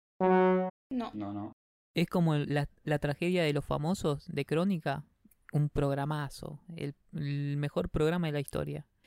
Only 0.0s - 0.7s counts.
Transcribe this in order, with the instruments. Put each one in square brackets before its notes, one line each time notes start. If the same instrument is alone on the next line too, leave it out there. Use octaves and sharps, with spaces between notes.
[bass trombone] F#3